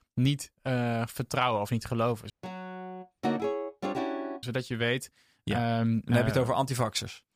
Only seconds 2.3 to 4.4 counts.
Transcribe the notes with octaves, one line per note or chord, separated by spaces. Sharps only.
F#3 F#4
D3 A#3 D#4 F#4 C#5
E4 G#4 C#5
G3 C4 D4 F4 G4 C#5
C#4 D4 E4 F#4 G4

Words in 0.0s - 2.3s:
niet vertrouwen of niet geloven.